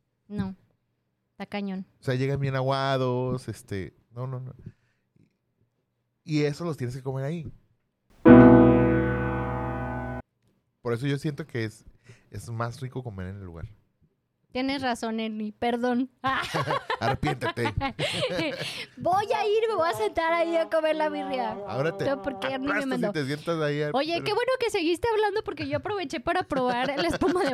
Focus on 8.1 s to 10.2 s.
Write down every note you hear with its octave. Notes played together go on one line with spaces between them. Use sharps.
C2 B2 B3 E4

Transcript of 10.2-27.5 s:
Por eso yo siento que es, es más rico comer en el lugar. Tienes razón, Ernie. Perdón. Arrepiéntete. voy a ir, me voy a sentar ahí a comer la birria. Ahora te No, porque Ernie me y te sientas ahí. al- Oye, qué bueno que seguiste hablando porque yo aproveché para probar la espuma de